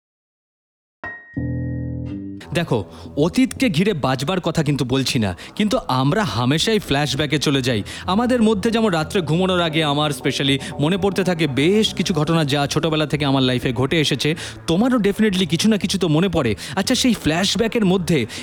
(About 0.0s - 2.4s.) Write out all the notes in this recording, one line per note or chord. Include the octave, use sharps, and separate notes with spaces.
A#6
E1
G2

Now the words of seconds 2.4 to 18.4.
দেখো, অতীতকে ঘিরে বাজবার কথা কিন্তু বলছি না, কিন্তু আমরা হামেশাই ফ্ল্যাশব্যাকে চলে যাই। আমাদের মধ্যে যেমন রাত্রে ঘুমানোর আগে আমার স্পেশালি মনে পড়তে থাকে, বেশ কিছু ঘটনা যা ছোটবেলা থেকে আমার লাইফে ঘটে এসেছে, তোমারও ডেফিনেটলি কিছু না কিছু তো মনে পড়ে। আচ্ছা সেই ফ্ল্যাশব্যাকের মধ্যে